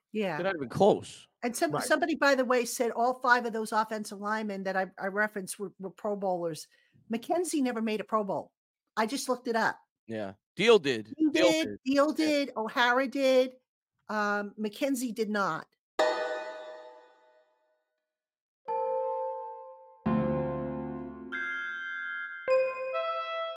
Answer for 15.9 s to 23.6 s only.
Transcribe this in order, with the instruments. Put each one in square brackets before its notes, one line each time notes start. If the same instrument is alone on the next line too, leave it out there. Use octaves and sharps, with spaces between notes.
[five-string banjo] B4 D#5 A5
[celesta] A#4 A5 [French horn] C5
[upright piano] D2 [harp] C4 F4
[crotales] F6 G6 G#6 C7
[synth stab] C5 D#7
[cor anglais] E5